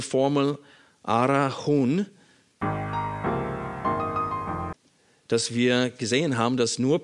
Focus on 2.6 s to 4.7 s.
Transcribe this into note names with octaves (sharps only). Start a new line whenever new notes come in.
G#1 G#2 D#3
A#5
C#2 C3 F3 A#3
G#1 F#2 D#3 A#3 C6
D#6
D#6
C6
F1 F2 D#3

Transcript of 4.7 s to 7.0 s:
dass wir gesehen haben, dass nur